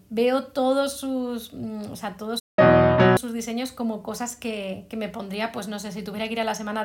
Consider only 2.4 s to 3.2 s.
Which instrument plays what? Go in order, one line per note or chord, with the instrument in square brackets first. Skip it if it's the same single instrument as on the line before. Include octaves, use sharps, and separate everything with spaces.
[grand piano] E2 B2 F#3 D#5
B2 F#3